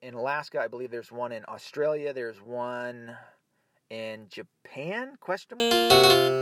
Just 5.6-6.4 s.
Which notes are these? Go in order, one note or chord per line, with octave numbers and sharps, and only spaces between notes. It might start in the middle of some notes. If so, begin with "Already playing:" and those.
Already playing: A#3
F4
C3 F#4
F#4
F4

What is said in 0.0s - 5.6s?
in Alaska. I believe there's one in Australia. There's one in Japan? Question